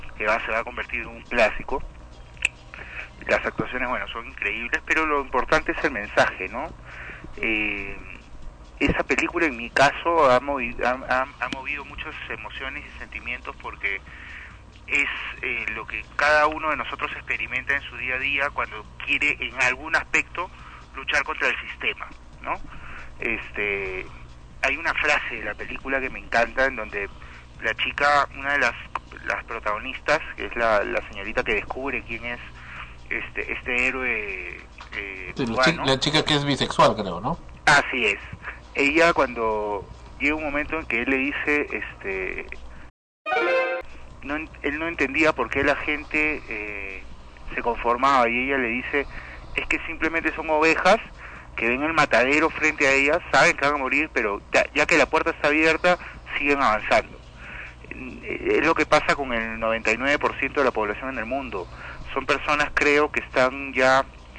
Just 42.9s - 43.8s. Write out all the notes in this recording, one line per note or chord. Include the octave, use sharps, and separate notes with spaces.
D#5
F#5
A#4
F4
C5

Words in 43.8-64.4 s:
no, él no entendía por qué la gente eh, se conformaba y ella le dice, es que simplemente son ovejas que ven el matadero frente a ellas, saben que van a morir, pero ya, ya que la puerta está abierta, siguen avanzando. Eh, Es lo que pasa con el 99% de la población en el mundo. Son personas, creo, que están ya